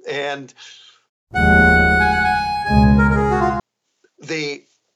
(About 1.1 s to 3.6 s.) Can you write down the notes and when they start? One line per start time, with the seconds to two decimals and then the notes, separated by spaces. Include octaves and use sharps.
1.35 F1 D#2 C#3 F3 G#3 F#5
2.00 G#5
2.12 F#5
2.24 G#5
2.66 C#2 B2 G#3 G#5
2.98 A#4
3.11 A#4
3.15 G#4
3.31 F#4
3.40 F4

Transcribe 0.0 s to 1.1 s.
And